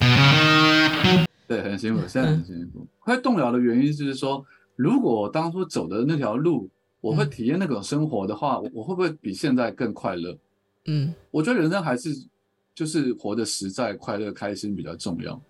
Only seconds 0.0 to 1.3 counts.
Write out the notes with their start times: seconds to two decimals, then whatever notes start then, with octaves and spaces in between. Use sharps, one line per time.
0.02 B2
0.17 C#3
0.31 D#3
1.04 F#3